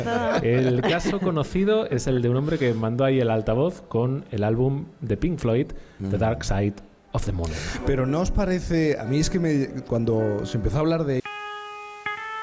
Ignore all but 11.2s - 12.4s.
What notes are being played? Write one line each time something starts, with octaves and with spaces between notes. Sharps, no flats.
G#4
G#4
A4